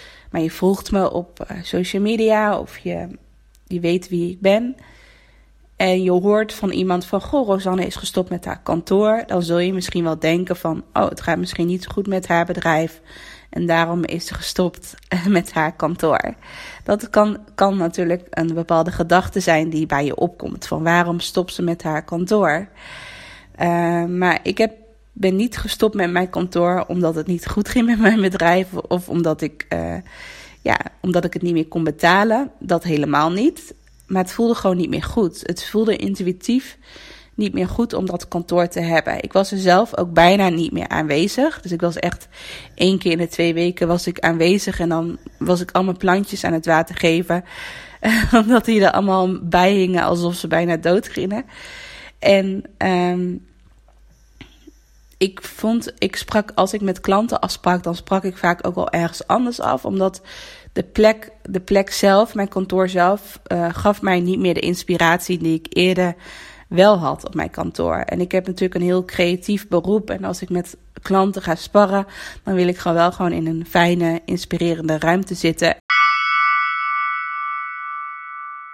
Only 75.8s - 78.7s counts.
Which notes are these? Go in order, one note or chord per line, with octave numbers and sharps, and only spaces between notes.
D6 E6 F#6 B6 C#7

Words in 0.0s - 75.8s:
maar je volgt me op uh, social media of je, je weet wie ik ben. En je hoort van iemand van, goh, Rosanne is gestopt met haar kantoor. Dan zul je misschien wel denken van, oh, het gaat misschien niet zo goed met haar bedrijf. En daarom is ze gestopt met haar kantoor. Dat kan, kan natuurlijk een bepaalde gedachte zijn die bij je opkomt. Van waarom stopt ze met haar kantoor? Uh, maar ik heb, ben niet gestopt met mijn kantoor omdat het niet goed ging met mijn bedrijf. Of omdat ik, uh, ja, omdat ik het niet meer kon betalen. Dat helemaal niet. Maar het voelde gewoon niet meer goed. Het voelde intuïtief niet meer goed om dat kantoor te hebben. Ik was er zelf ook bijna niet meer aanwezig. Dus ik was echt één keer in de twee weken was ik aanwezig. En dan was ik al mijn plantjes aan het water geven. Omdat die er allemaal bij hingen alsof ze bijna dood gingen. En um, ik vond, ik sprak, als ik met klanten afsprak, dan sprak ik vaak ook wel ergens anders af. Omdat de plek, de plek zelf, mijn kantoor zelf, uh, gaf mij niet meer de inspiratie die ik eerder wel had op mijn kantoor. En ik heb natuurlijk een heel creatief beroep. En als ik met klanten ga sparren, dan wil ik gewoon wel gewoon in een fijne, inspirerende ruimte zitten.